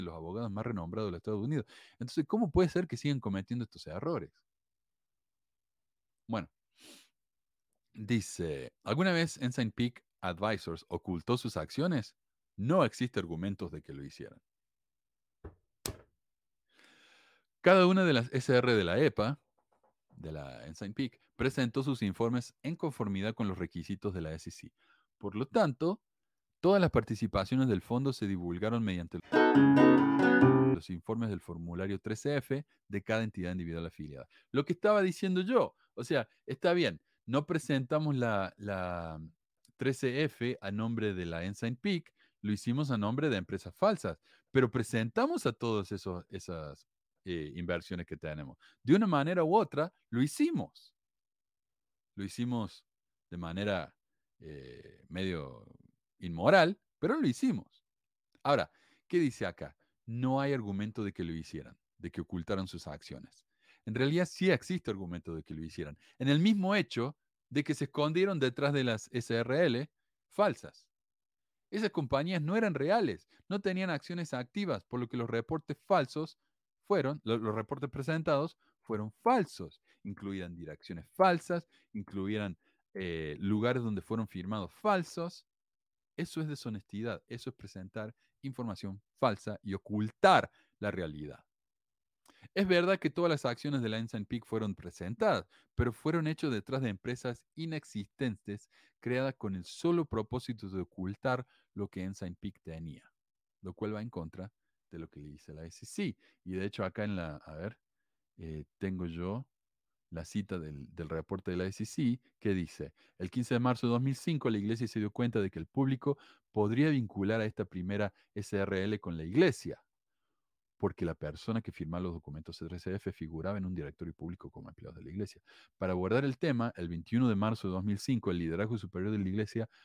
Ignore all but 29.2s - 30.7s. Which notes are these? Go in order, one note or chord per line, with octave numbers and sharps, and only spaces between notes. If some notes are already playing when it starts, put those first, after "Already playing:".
B3 D#4 F#4 A4
C#3 G#3
B3 D#4 F#4 A4
A2
F#3 B3
A2 C3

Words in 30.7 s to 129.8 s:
los informes del formulario 13F de cada entidad individual afiliada. Lo que estaba diciendo yo, o sea, está bien, no presentamos la, 13F a nombre de la Ensign Peak, lo hicimos a nombre de empresas falsas, pero presentamos a todas esas eh, inversiones que tenemos. De una manera u otra, lo hicimos. Lo hicimos de manera eh, medio inmoral, pero lo hicimos. Ahora, ¿qué dice acá? No hay argumento de que lo hicieran, de que ocultaran sus acciones. En realidad sí existe argumento de que lo hicieran. En el mismo hecho de que se escondieron detrás de las SRL falsas. Esas compañías no eran reales, no tenían acciones activas, por lo que los reportes falsos fueron, los, reportes presentados fueron falsos, incluían direcciones falsas, incluían eh, lugares donde fueron firmados falsos, eso es deshonestidad, eso es presentar información falsa y ocultar la realidad. Es verdad que todas las acciones de la Ensign Peak fueron presentadas, pero fueron hechas detrás de empresas inexistentes creadas con el solo propósito de ocultar lo que Ensign Peak tenía, lo cual va en contra de lo que le dice la SEC. Y de hecho acá en la, a ver, eh, tengo yo la cita del, reporte de la SEC, que dice, el 15 de marzo de 2005 la iglesia se dio cuenta de que el público podría vincular a esta primera SRL con la iglesia. Porque la persona que firmaba los documentos C3CF figuraba en un directorio público como empleado de la iglesia. Para abordar el tema, el 21 de marzo de 2005, el liderazgo superior de la iglesia